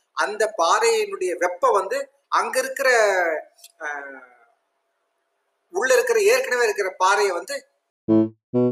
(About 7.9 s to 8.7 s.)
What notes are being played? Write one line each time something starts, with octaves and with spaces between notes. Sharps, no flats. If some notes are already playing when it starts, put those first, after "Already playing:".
A2
B2